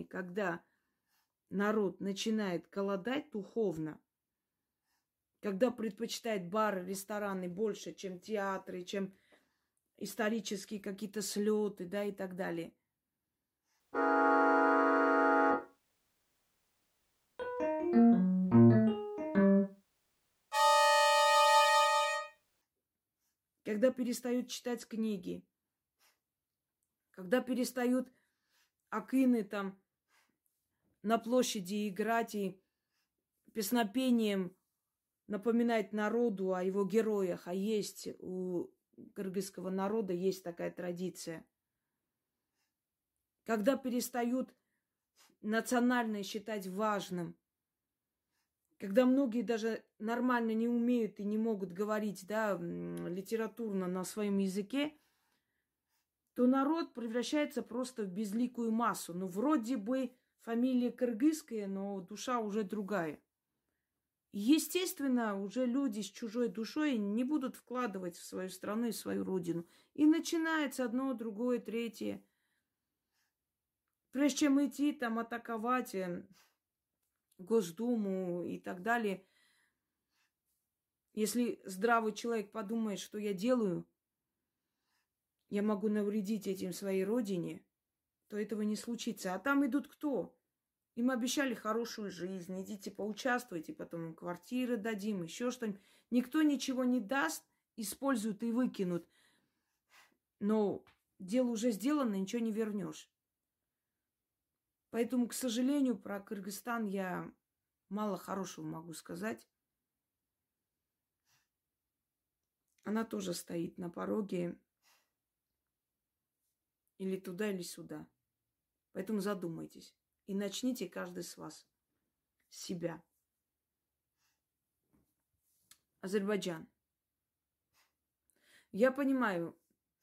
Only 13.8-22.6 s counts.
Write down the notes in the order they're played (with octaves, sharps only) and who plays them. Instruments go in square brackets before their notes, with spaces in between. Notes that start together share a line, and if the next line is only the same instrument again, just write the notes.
[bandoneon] C#4 E4 F#4 G#4 A#4 B4
[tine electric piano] B4
D#4
F4
A#3
F#3
A#2
A3
G#4
D#4
G3
[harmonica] D5 D#5 A5